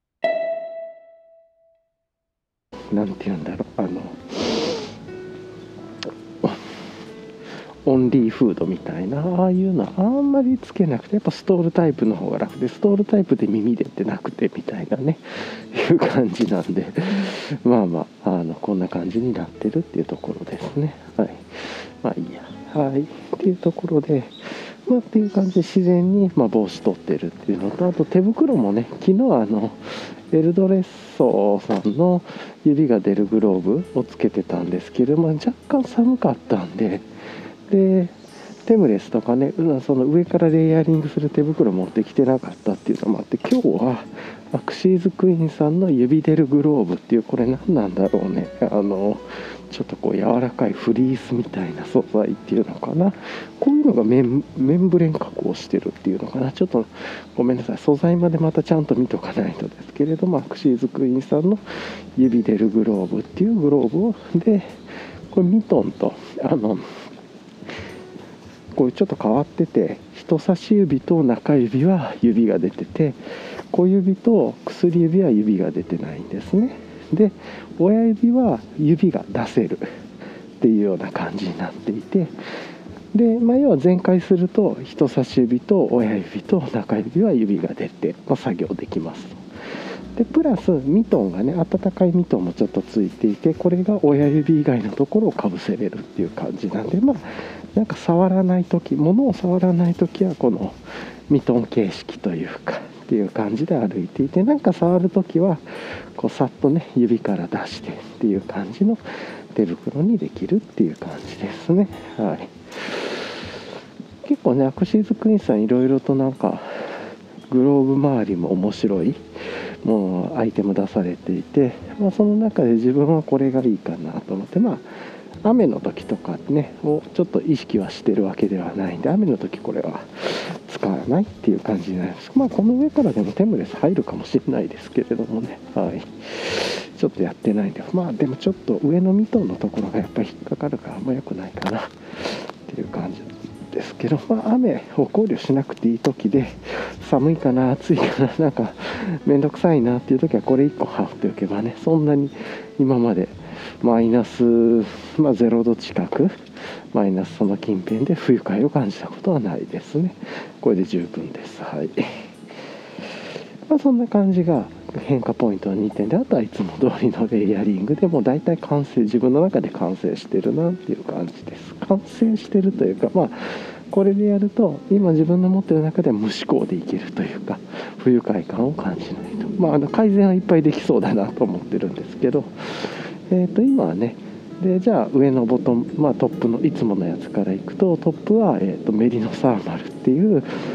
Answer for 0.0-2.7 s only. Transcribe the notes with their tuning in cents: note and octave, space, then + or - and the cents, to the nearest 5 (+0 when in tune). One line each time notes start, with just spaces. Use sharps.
E5 +5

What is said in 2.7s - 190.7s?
何て言うんだろうあのオンリーフードみたいなああいうのあんまりつけなくてやっぱストールタイプの方が楽でストールタイプで耳でってなくてみたいなねいう感じなんでまあまああのこんな感じになってるっていうところですね。はい。まあいいや。はい。っていうところでまあ、っていう感じで自然に、まあ、帽子取ってるっていうのとあと手袋もね昨日あのエルドレッソさんの指が出るグローブをつけてたんですけど、まあ、若干寒かったんででテムレスとかねその上からレイヤリングする手袋持ってきてなかったっていうのもあって今日はアクシーズクイーンさんの指出るグローブっていうこれ何なんだろうね。あのちょっとこう柔らかいフリースみたいな素材っていうのかな。こういうのがメンメンブレン加工してるっていうのかな。ちょっとごめんなさい。素材までまたちゃんと見とかないとですけれどもアクシーズクイーンさんの指出るグローブっていうグローブを。でこれミトンとあのこういうちょっと変わってて人差し指と中指は指が出てて小指と薬指は指が出てないんですね。で親指は指が出せるっていうような感じになっていてで、まあ、要は全開すると人差し指と親指と中指は指が出て、まあ、作業できます。でプラスミトンがね温かいミトンもちょっとついていてこれが親指以外のところをかぶせれるっていう感じなんでまあなんか触らない時物を触らない時はこのミトン形式というかっていう感じで歩いていてなんか触る時はこうさっとね指から出してっていう感じの手袋にできるっていう感じですね。はい。結構ねアクシーズクイーンさんいろいろとなんかグローブ周りも面白いもうアイテム出されていて、まあ、その中で自分はこれがいいかなと思ってまあ雨の時とかねをちょっと意識はしてるわけではないんで雨の時これは使わないっていう感じになります。まあこの上からでもテムレス入るかもしれないですけれどもね。はい。ちょっとやってないんでまあでもちょっと上のミトンのところがやっぱり引っかかるからあんま良くないかなっていう感じ。ですけど、まあ、雨を考慮しなくていい時で寒いかな暑いかな なんか 面倒くさいなっていう時はこれ1個羽織っておけばねそんなに 今まで マイナス、まあ、0度近く マイナスその近辺で不愉快を感じたことはないですね。これで十分です。はい。まあそんな感じが 変化ポイントの2点であとはいつも通りのレイヤリングでもう大体完成自分の中で完成してるなっていう感じです。完成してるというかまあこれでやると今自分の持ってる中で無思考でいけるというか不愉快感を感じないと。まああの改善はいっぱいできそうだなと思ってるんですけど。えー、と今はねでじゃあ上のボトム、まあ、トップのいつものやつからいくとトップは、えーと、メリノサーマルっていう、